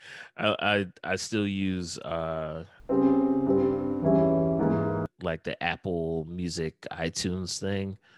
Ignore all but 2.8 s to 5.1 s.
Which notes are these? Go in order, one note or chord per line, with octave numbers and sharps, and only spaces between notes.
C#3 G3 C4
G2 G3 C4
E2 E3 G3 C#4 E4
G#2 E3 A#3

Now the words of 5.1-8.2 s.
like the Apple Music iTunes thing.